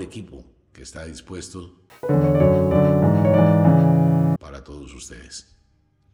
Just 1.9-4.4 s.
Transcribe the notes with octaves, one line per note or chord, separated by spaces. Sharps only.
B4
E2 D3 C#5
C#5
D5
F#2 D3 C#5
F#2 D3 D5
G#2 E3
C#5
G#2 E3 D5
C#3 E3